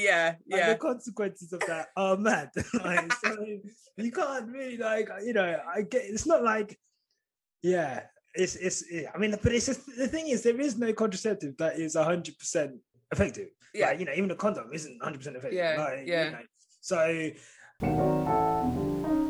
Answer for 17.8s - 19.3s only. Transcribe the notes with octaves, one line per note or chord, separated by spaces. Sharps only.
D#1 B1 D#3 F#5 C#7 E7
D#3 F#3 C4 A#4 D5
A1 E4 A4 F#5
E2 B2
D3 F3 G3
C#4 D#4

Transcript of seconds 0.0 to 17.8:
Yeah, Like, yeah. the consequences of that are mad. like, so you can't really like you know. I get it's not like yeah. It's it's yeah, I mean, but it's just, the thing is there is no contraceptive that is hundred percent effective. Yeah. Like, you know, even the condom isn't hundred percent effective. Yeah, Like, yeah. You know, so